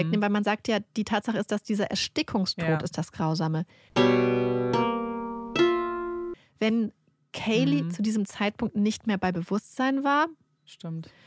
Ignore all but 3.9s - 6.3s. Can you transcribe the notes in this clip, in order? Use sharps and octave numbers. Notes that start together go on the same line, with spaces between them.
B2 G3 C#5
A#3
F4 E5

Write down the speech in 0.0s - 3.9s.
wegnehmen, weil man sagt ja, die Tatsache ist, dass dieser Erstickungstod ja. ist das Grausame.